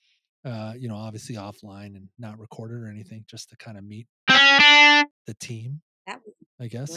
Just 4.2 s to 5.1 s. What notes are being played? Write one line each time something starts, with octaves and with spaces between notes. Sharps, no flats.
C4
C#4
D4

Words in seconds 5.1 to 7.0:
the team. That I guess.